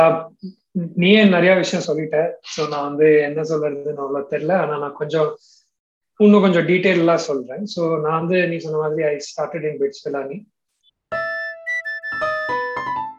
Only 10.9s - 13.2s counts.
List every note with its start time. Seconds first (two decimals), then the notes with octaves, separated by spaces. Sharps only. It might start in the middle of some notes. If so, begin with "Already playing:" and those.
11.12 E5 E6 A6
11.67 B6
11.85 A6
12.03 A6
12.12 E6
12.21 D#5 D#6
12.49 B4 B5
12.76 C6
12.86 B5
12.96 A5